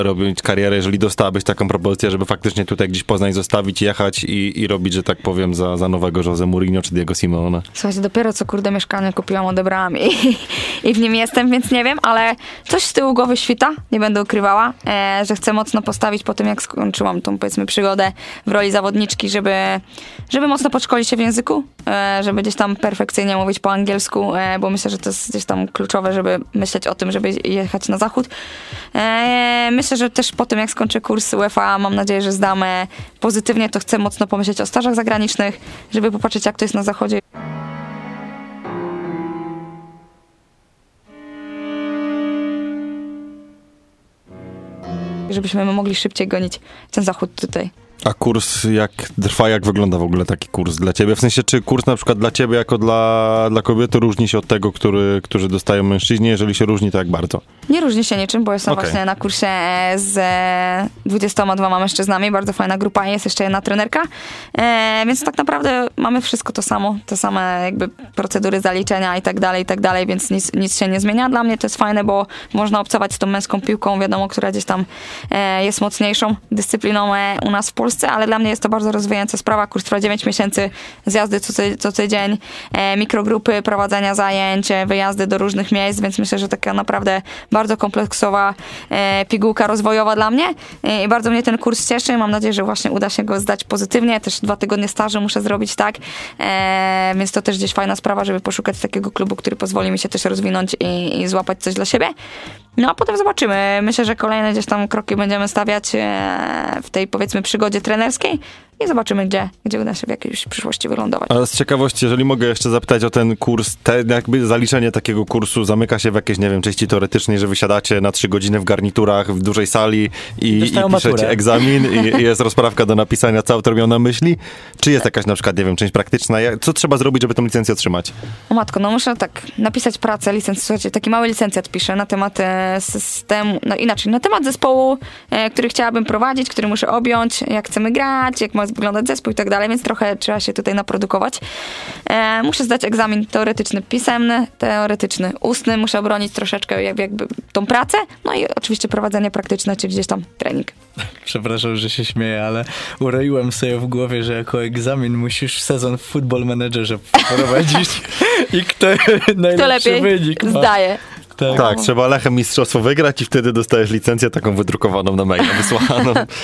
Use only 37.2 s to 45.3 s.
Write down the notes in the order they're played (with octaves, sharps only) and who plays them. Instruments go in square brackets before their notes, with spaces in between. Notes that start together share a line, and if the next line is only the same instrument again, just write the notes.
[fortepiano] D#2 E5 [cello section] G#3 B3 C#4
[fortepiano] B1 G#2 F3
[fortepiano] E3 [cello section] F3
[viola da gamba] G#3 D4
F#2 B2 E3
[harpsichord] F2 [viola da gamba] F#4 D5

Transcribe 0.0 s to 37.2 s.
robić karierę, jeżeli dostałabyś taką propozycję, żeby faktycznie tutaj gdzieś Poznań zostawić, jechać i, i robić, że tak powiem, za, za nowego Jose Mourinho czy Diego Simeone? Słuchajcie, dopiero co kurde mieszkanie kupiłam, odebrałam i, i w nim jestem, więc nie wiem, ale coś z tyłu głowy świta, nie będę ukrywała, e, że chcę mocno postawić po tym, jak skończyłam tą powiedzmy przygodę w roli zawodniczki, żeby, żeby mocno podszkolić się w języku, e, żeby gdzieś tam perfekcyjnie mówić po angielsku, e, bo myślę, że to jest gdzieś tam kluczowe, żeby myśleć o tym, żeby jechać na zachód. E, myślę, że też po tym, jak skończę kurs UEFA, mam nadzieję, że zdam e, pozytywnie, to chcę mocno pomyśleć o stażach zagranicznych, żeby popatrzeć, jak to jest na zachodzie